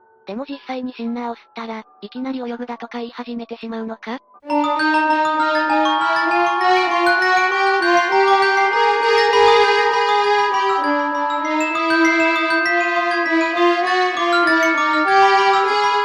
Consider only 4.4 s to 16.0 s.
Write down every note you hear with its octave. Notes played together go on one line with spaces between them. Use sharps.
D4 A#5
D#6
D#4 G6
A#5
D#4 A#5
D#6
D#4 F6
A6
D#4 G#5
C#6
E4 F6
A6
F4 G#5
C#6
F#4 A#6
D7
F4 C#6
F#6
F#4 A#6
D7
G4 C#6
F#6
F4 G6
C7
G4 A#5
D6
G6
C7
G#4 A#4 A#5
D6
G#4 A#4 G6
A#6
G#4 A#4 B5
D#6
G6
A#6
G#4 B5
D#6
G#6
B5
G4 B5
E6
D4 G#6
B5
D4 B5
E6
D#4 C7
E7
E4 D#6
G6
C7
E7
D#6
G6
F4 B6
D#7
D#6
G#6
E4 B6
D#7
F4 D#6
G#6
F#4 A6
C#7
F4 D6
F6
E4 A6
C#7
D#4 D6
F6
G4 G#6
B5
B5
E6
G#4 G#6
B5